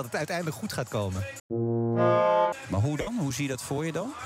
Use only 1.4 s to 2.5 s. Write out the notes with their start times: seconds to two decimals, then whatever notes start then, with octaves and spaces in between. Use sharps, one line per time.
1.51 A#2
1.95 F3 G#3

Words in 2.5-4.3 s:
Maar hoe dan? Hoe zie je dat voor je dan?